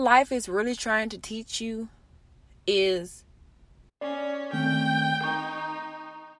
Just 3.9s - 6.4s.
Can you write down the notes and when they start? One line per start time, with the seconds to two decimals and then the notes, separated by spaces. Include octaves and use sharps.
4.01 C#4 D5
4.53 D#3 A3 C4 G5
5.23 D#4 C#6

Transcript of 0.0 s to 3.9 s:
life is really trying to teach you is